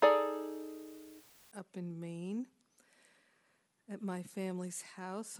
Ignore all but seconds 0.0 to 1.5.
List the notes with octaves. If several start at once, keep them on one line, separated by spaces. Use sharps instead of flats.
D#4 G#4 A4 D5